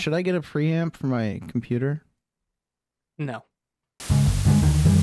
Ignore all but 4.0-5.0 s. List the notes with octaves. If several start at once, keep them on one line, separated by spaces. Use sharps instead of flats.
C#2 G#2
G1
G2 D3 F3 G#3
D2 D3 D#3
F#2 D#3 E3 G3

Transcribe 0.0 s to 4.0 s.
should I get a preamp for my computer? No,